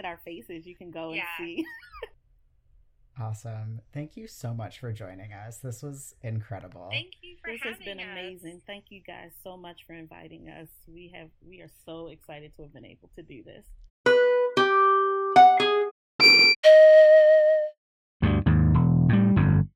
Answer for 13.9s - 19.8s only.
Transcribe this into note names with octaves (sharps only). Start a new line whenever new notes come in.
B4
G4
F#5
G#4
D7
D#5
D2 G2
D#2 G#2
E1
A2 G3
G1 F2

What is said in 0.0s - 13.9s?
our faces, you can go yeah. and see. awesome. Thank you so much for joining us. This was incredible. Thank you for This has been us. amazing. Thank you guys so much for inviting us. We have we are so excited to have been able to do this.